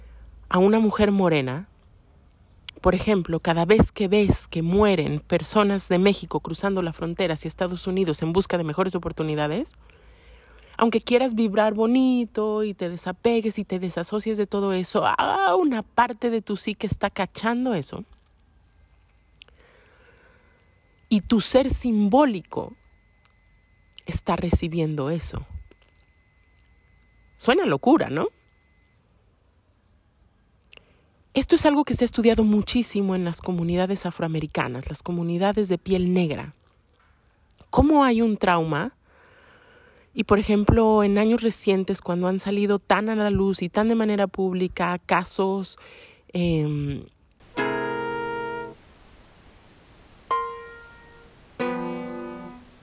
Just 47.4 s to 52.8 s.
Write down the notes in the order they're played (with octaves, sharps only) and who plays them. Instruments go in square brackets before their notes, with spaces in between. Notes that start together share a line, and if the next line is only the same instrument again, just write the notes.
[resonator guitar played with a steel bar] A2 C3 G#4 [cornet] A#4
[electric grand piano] A#4 [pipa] C6
[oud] F3 G3 B4 [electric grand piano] B3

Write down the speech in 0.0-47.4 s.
a una mujer morena, por ejemplo, cada vez que ves que mueren personas de México cruzando la frontera hacia Estados Unidos en busca de mejores oportunidades, aunque quieras vibrar bonito y te desapegues y te desasocies de todo eso, una parte de tu sí que está cachando eso. Y tu ser simbólico está recibiendo eso. Suena locura, ¿no? Esto es algo que se ha estudiado muchísimo en las comunidades afroamericanas, las comunidades de piel negra. ¿Cómo hay un trauma? Y por ejemplo, en años recientes, cuando han salido tan a la luz y tan de manera pública casos em,